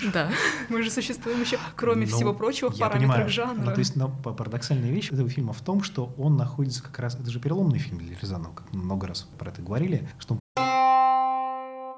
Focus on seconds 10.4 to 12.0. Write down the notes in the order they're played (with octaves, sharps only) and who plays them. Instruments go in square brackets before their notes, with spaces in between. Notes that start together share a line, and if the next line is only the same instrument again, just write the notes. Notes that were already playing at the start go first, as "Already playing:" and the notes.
[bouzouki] C4